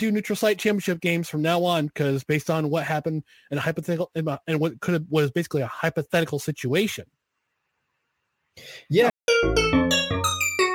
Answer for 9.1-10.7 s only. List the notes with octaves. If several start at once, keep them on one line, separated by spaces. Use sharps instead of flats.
A#4
A1
A4
F2
C#5
F#2
D#6
D7
F#4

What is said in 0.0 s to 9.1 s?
do neutral site championship games from now on because based on what happened in a hypothetical and what could have was basically a hypothetical situation. Yeah.